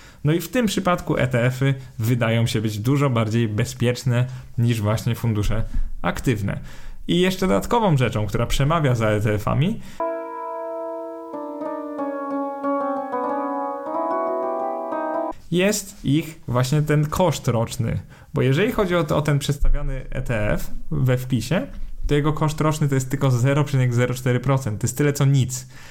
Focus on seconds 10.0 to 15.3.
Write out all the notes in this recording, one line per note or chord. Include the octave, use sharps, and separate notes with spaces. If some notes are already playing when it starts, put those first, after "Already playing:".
Already playing: E4 A#4
D4
D4 D#4
C#4
C#4
C#4
C4
C#4
B3
D4
C#4
D#4
E4
F#4
F#4
G4
G4
D#4
E4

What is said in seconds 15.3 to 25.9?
jest ich właśnie ten koszt roczny. Bo jeżeli chodzi o, to, o ten przedstawiony ETF we wpisie, to jego koszt roczny to jest tylko 0,04%. To jest tyle co nic.